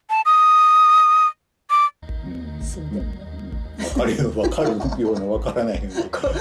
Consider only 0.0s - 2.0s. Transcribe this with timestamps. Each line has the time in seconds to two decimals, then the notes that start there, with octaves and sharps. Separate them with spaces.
0.10 A5
0.26 D#6
1.70 D6